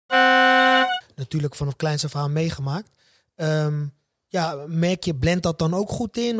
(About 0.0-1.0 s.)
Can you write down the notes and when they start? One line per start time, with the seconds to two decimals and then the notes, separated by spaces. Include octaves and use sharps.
0.11 C4 F#5